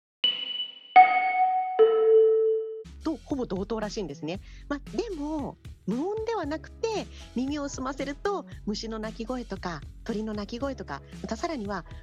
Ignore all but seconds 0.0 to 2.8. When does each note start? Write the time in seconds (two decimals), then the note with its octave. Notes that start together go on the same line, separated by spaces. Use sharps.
0.24 F#7
0.96 F#5
1.79 A4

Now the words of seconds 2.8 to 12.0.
とほぼ同等らしいんですね。まあ、でも無音ではなくて耳を澄ませると虫の鳴き声とか鳥の鳴き声とかまたさらには